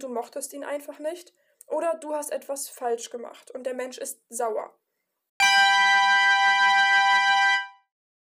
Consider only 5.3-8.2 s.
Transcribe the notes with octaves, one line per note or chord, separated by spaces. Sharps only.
G5 B5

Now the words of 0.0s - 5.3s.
du mochtest ihn einfach nicht, oder du hast etwas falsch gemacht und der Mensch ist sauer.